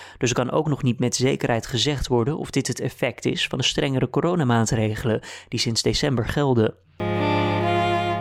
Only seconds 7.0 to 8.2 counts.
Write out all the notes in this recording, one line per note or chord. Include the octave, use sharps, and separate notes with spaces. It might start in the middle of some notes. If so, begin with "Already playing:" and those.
Already playing: G#2 F3 G#3
D4
F4